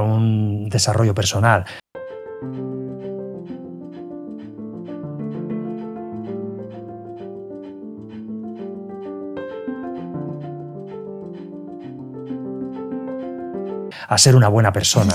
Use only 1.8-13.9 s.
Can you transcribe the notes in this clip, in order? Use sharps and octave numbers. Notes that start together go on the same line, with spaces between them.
C5
A4
A4
C3
G3
G3
G3
G3
C5
F3
C4
F3
D4
F4
D4
A3
A2
A3
F3
D4
D3
A3
F3
A3
F4
A4
F4
A2
G3
A2
C5
F4
F4
F4
G3
G3
D4
D4
A3
A2
A2
A3
F4
G3
G3
G4
D4
D4
C5
A4
C4
F4
F3
D3
D3
F4
F4
G3
A4
G3
F3
D4
D4
F4
C3
C3
A4
C4
G3
C4
A4
C4
C5
F4
F4
G3
A4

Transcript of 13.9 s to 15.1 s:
a ser una buena persona.